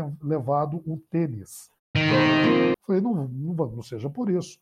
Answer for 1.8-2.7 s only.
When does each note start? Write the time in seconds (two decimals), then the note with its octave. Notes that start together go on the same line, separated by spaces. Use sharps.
1.96 D#3
2.09 B2 A3 C5
2.25 C3
2.43 F3 A#3 C4